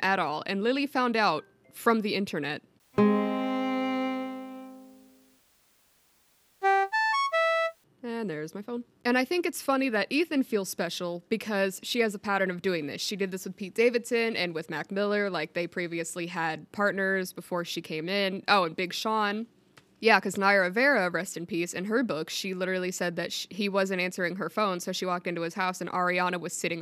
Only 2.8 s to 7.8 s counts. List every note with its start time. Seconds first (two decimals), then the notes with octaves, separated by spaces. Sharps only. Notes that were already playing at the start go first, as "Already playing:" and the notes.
2.98 G#3 C4
6.63 G4
6.93 A5
7.13 C#6
7.33 E5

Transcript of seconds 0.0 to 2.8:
at all. And Lily found out from the internet.